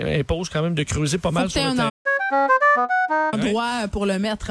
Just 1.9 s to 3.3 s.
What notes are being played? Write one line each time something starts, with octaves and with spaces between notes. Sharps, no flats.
C#5
G5
C#4
C5
D5
B3
F#5
D#4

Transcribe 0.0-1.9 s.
impose quand même de creuser pas Faut mal sur le un terrain.